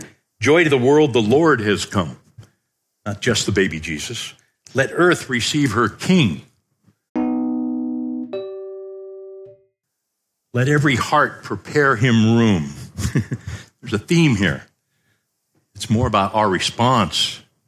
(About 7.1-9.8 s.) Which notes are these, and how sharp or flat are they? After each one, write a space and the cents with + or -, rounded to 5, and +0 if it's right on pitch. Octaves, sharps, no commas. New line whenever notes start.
B3 +15 D#4 +0
G4 -35 D5 +0